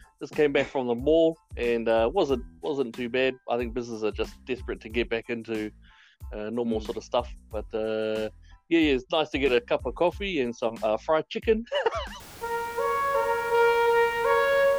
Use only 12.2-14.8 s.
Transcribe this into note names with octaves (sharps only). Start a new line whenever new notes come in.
A#4
C#5
A#4
A#4
A#4
C#5